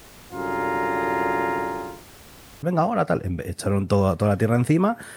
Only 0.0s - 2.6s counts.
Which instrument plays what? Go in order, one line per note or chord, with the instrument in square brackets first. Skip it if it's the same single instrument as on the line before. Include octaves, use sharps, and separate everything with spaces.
[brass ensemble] C2 F#2 D3 F4 G#4 A#5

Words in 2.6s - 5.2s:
Venga, ahora tal. Echaron toda, toda la tierra encima